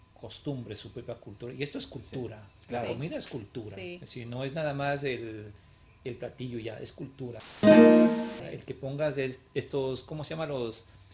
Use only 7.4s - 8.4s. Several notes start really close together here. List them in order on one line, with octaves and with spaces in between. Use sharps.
G#3 D#4 F3 A#3